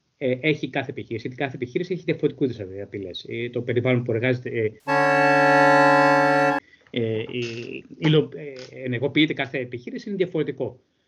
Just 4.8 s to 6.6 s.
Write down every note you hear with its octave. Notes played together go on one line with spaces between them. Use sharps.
D3 C#4 C#5 A5